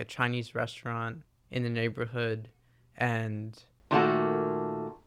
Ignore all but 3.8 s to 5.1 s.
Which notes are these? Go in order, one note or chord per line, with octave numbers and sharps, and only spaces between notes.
A#2 D#3 A3 A#3 F#4 A4